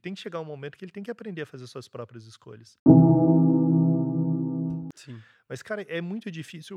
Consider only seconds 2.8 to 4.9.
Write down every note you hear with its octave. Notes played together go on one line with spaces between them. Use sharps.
C3 D#3 E3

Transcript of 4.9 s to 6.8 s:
Sim. Mas cara, é muito difícil.